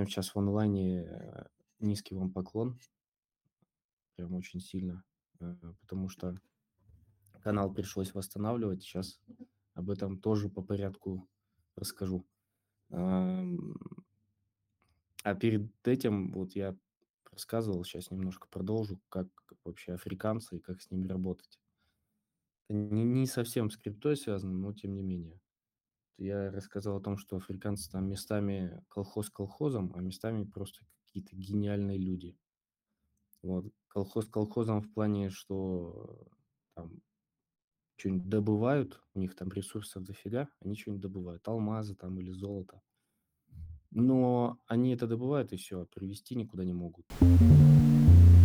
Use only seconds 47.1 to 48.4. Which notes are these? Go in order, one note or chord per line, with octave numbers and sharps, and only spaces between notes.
F2 C4
A#3
D3
A#3
D3
F2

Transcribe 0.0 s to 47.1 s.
сейчас в онлайне, э, низкий вам поклон. Прям очень сильно. Потому что канал пришлось восстанавливать. Сейчас об этом тоже по порядку расскажу. А перед этим вот я рассказывал, сейчас немножко продолжу, как вообще африканцы и как с ними работать. Не, не совсем с криптой связано, но тем не менее. Я рассказал о том, что африканцы там местами колхоз колхозом, а местами просто какие-то гениальные люди. Вот. Колхоз колхозом в плане, что там что-нибудь добывают, у них там ресурсов дофига, они что-нибудь добывают, алмазы там или золото. Но они это добывают и все, привезти никуда не могут.